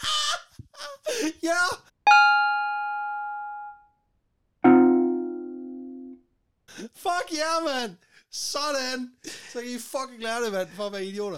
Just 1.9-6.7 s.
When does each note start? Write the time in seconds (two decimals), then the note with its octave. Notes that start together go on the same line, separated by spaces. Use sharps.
2.07 G#5 F6
4.64 C4 D#4 F4 F#5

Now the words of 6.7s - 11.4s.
Fuck ja, yeah, mand! Sådan! Så kan I fucking lære det, mand, for at være idioter.